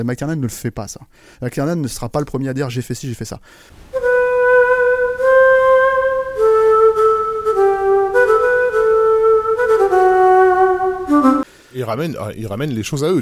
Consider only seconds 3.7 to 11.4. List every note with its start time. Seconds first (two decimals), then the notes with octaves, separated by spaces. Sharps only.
3.94 C5
4.01 B4
5.19 C5
6.37 A4
6.96 A4
7.45 A4
7.55 G4
8.13 B4
8.27 A4
8.41 B4
8.72 A4
9.57 B4
9.68 A4
9.79 G4
9.90 F#4
11.08 D4
11.22 C4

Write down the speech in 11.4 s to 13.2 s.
Il ramène, ah, il ramène les choses à eux.